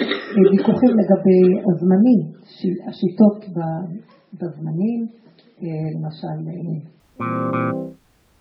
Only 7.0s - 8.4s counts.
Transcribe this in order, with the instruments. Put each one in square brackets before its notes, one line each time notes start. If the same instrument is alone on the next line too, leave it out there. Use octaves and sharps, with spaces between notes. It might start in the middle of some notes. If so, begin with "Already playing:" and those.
[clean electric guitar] A#2 [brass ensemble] E3 G3 C4
[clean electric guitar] A#2